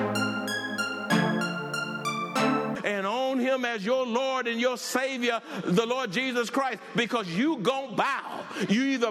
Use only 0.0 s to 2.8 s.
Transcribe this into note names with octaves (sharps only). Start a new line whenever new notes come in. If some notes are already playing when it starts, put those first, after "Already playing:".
Already playing: A2 G#3 C4
F6
G#6
F6
D3 F3 A3 G#6
F6
F6
D6
D3 A3 C4 E6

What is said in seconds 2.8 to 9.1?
and own him as your Lord and your Savior, the Lord Jesus Christ, because you gonna bow. You either